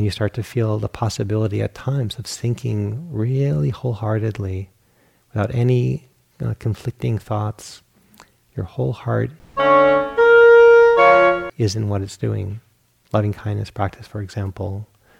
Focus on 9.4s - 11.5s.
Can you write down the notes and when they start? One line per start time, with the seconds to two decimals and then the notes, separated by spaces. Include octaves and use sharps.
9.58 D3 A3 C#4 C#5
10.18 A#4
10.97 F3 F4 C#5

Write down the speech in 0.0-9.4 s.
you start to feel the possibility at times of sinking really wholeheartedly without any uh, conflicting thoughts Your whole heart